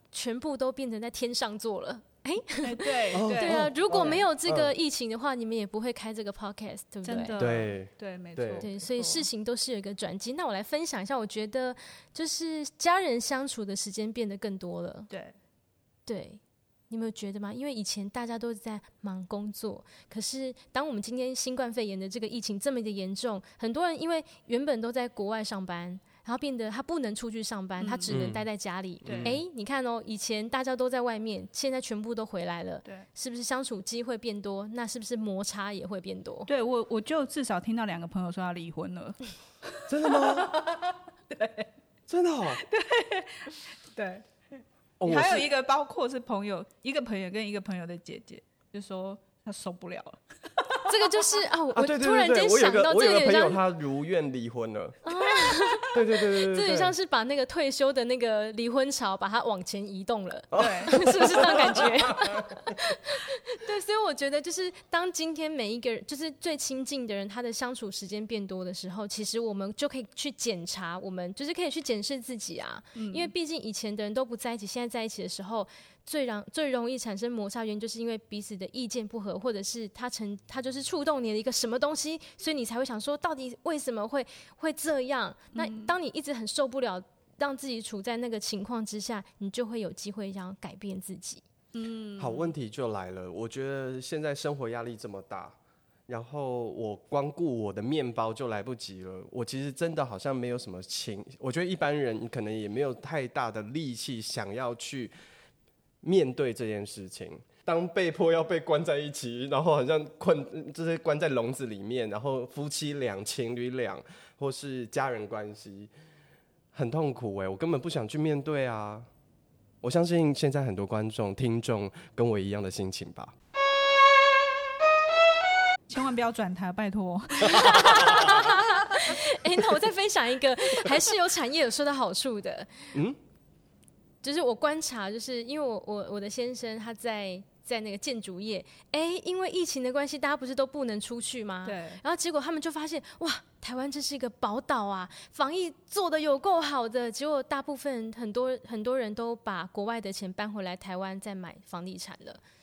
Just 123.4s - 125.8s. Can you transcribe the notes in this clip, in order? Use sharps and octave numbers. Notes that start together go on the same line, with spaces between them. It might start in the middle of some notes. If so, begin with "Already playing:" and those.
C#5
D#5
E5
F#5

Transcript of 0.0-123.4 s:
全部都变成在天上做了。哎、欸，对哦对啊，如果没有这个哦疫情的话，你们也不会开这个 podcast，对不对？真的，对对，没错，对，所以事情都是有一个转机。那我来分享一下，我觉得就是家人相处的时间变得更多了。对，对，你有没有觉得吗？因为以前大家都在忙工作，可是当我们今天新冠肺炎的这个疫情这么的严重，很多人因为原本都在国外上班。然后变得他不能出去上班，嗯、他只能待在家里。对，哎，你看哦，以前大家都在外面，现在全部都回来了。对，是不是相处机会变多？那是不是摩擦也会变多？对我，我就至少听到两个朋友说要离婚了。真的吗？对，真的、哦。对，对。哦、还有一个，包括是朋友，一个朋友跟一个朋友的姐姐，就说她受不了了。这个就是啊，我突然间想到，这有个朋友，像他如愿离婚了。啊、对，对，对对对对，这有点像是把那个退休的那个离婚潮，把它往前移动了，对， 是不是这种感觉？对，所以我觉得，就是当今天每一个人，就是最亲近的人，他的相处时间变多的时候，其实我们就可以去检查，我们就是可以去检视自己啊，嗯、因为毕竟以前的人都不在一起，现在在一起的时候。最让最容易产生摩擦原因，就是因为彼此的意见不合，或者是他成他就是触动你的一个什么东西，所以你才会想说，到底为什么会会这样？那当你一直很受不了，让自己处在那个情况之下，你就会有机会想改变自己。嗯，好，问题就来了。我觉得现在生活压力这么大，然后我光顾我的面包就来不及了。我其实真的好像没有什么情，我觉得一般人可能也没有太大的力气想要去。面对这件事情，当被迫要被关在一起，然后好像困，就是关在笼子里面，然后夫妻俩、情侣俩，或是家人关系，很痛苦哎，我根本不想去面对啊！我相信现在很多观众、听众跟我一样的心情吧。